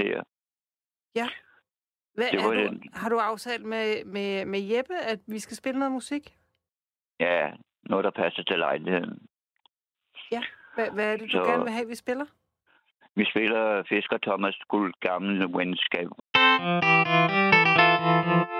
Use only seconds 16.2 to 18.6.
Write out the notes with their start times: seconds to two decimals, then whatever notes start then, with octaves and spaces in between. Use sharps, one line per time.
16.35 C4 A4 C5
16.59 F3
16.82 E3 G4
17.05 E3 F4
17.29 G3 G4
17.52 E3 A4
17.65 G4
17.76 E3 F4 A4
17.99 E3
18.23 F3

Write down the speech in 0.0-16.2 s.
der. Hvad, det var du, den. har du aftalt med, med, med Jeppe, at vi skal spille noget musik? Ja, noget, der passer til lejligheden. Hvad, hvad er det, du Så- gerne vil have, vi spiller? Vi spiller Fisker Thomas Guld Gamle Venskab